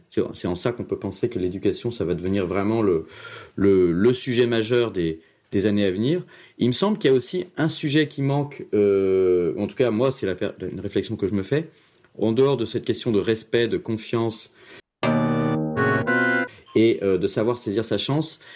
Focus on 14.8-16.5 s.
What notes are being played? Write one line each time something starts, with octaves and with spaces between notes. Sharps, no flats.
D#2 B2 D#3 D5
A2 C3 C#4 F#4 G#4
B2 C4 F4 B4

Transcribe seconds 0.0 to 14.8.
C'est en ça qu'on peut penser que l'éducation, ça va devenir vraiment le, le, le sujet majeur des, des années à venir. Il me semble qu'il y a aussi un sujet qui manque, euh, en tout cas moi c'est une réflexion que je me fais, en dehors de cette question de respect, de confiance